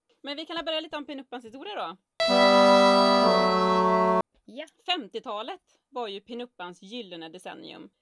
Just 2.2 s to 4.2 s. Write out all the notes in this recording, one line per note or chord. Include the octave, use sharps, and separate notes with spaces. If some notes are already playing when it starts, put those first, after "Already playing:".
Already playing: E5
G3 B3
F#3 A3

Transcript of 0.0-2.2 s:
Men vi kan börja lite om pinuppans historia då.